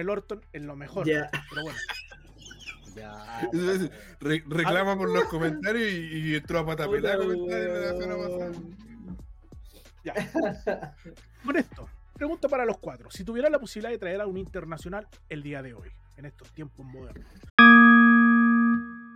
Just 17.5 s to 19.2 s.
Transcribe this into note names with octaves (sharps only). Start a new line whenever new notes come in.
A#3 D6 D#6 G#6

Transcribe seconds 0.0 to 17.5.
el Orton es lo mejor. Pero bueno, Ya. Entonces, re- reclama por los comentarios y, y entró a pata pelada Puta, comentarios de la semana pasada. weón. ya. Con esto, pregunta para los cuatro. Si tuvieran la posibilidad de traer a un internacional el día de hoy, en estos tiempos modernos,